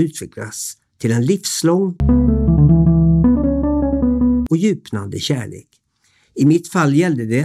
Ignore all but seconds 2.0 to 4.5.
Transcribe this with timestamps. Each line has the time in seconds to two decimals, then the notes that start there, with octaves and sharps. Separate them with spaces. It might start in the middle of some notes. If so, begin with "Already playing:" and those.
Already playing: C#2 C#3
2.09 B3
2.28 A3
2.48 E3
2.58 D3
2.69 E3
2.86 E3
3.24 B3
3.37 D4
3.44 C#4
3.63 D4
3.82 C#4
3.93 C#4
4.02 B3
4.21 B3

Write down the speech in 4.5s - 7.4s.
och djupnande kärlek. I mitt fall gällde det